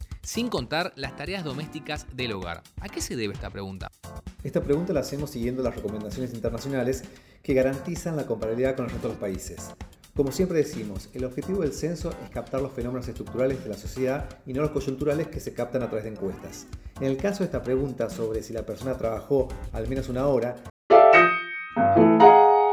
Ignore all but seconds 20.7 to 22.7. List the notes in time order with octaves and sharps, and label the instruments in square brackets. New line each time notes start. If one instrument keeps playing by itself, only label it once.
[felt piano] G4 A4 D5 E5 F5
D#6 G6 A#6 C#7 E7
G2
E3 A3
G#4 D#5 F5 F#5 A#5